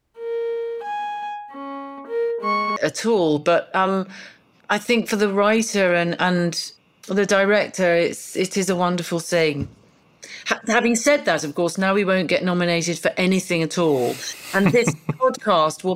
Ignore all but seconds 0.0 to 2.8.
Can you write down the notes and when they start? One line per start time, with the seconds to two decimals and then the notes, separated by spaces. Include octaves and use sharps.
0.18 A#4
0.83 G#5
1.51 C#4
2.07 A#4
2.42 G#3 C#6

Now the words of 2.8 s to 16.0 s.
at all. But um, I think for the writer and and the director, it's it is a wonderful thing. Ha- having said that, of course, now we won't get nominated for anything at all, and this podcast will